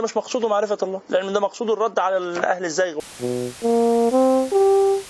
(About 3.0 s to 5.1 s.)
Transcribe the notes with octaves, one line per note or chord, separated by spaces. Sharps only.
B2
A#3
C4
G4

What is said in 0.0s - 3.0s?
مش مقصوده معرفة الله العلم ده مقصوده الرد على أهل الزيغ